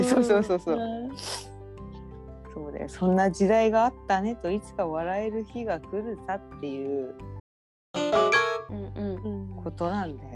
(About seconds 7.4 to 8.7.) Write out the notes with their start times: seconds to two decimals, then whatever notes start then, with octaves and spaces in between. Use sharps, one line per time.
7.95 F3 D4
8.13 F#3 G#3 E5 D6
8.32 A4 A#4 G#5 C#6 G#6 D7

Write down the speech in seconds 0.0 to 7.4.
えそうそうそうそう、うん。そうだよ。そんな時代があったねといつか笑える日が来るさっていう